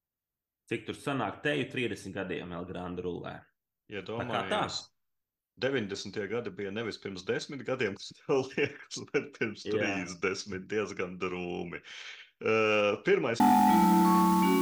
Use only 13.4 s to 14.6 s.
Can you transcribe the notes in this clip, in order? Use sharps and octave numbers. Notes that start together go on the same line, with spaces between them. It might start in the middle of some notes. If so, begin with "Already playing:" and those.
Already playing: G#3 B3 D4 F#5 G#5 A5
F#3 A3 E4
C#6
A3 C#4 F#4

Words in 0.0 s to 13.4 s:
Cik tur sanāk, teju 30 gadiem Elgranda rullē. Ja domājams, 90. gadi bija nevis pirms desmit gadiem, kas tev liekas, bet pirms 30 diezgan drūmi. Uh, Uh, pirmais